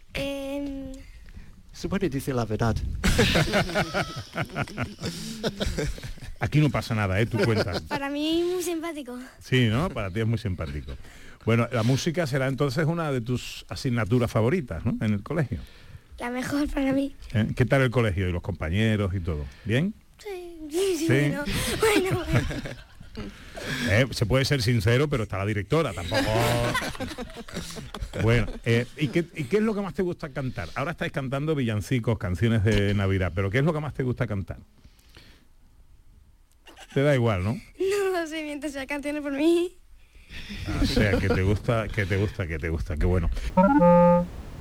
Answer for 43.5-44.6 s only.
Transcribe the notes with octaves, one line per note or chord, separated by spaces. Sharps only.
F#3
G3
C#4
D4
F3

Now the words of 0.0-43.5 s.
em, Se puede decir la verdad. Aquí no pasa nada, ¿eh? Tú cuentas. para mí muy simpático. Sí, ¿no? Para ti es muy simpático. Bueno, la música será entonces una de tus asignaturas favoritas, ¿no? En el colegio. La mejor para mí. ¿Eh? ¿Qué tal el colegio y los compañeros y todo? ¿Bien? Sí, sí, sí, Sí. bueno. Bueno, bueno. Eh, se puede ser sincero, pero está la directora, tampoco. bueno, eh, ¿y, qué, y qué es lo que más te gusta cantar? Ahora estáis cantando villancicos, canciones de Navidad, pero ¿qué es lo que más te gusta cantar? Te da igual, ¿no? No lo sé, mientras sea canciones por mí. O sea, que te gusta, que te gusta, que te gusta, qué bueno.